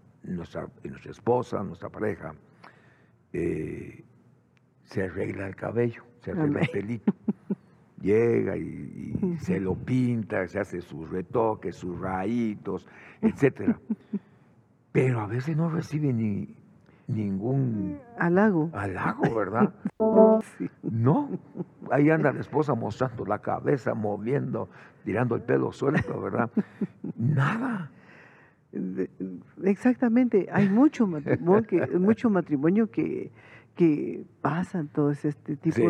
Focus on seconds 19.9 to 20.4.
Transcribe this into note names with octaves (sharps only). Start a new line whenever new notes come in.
A3
G3
A3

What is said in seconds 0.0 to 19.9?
nuestra, nuestra esposa, nuestra pareja, eh, se arregla el cabello, se arregla el pelito. Llega y, y se lo pinta, se hace sus retoques, sus rayitos, etcétera. Pero a veces no recibe ni ningún halago halago, ¿verdad?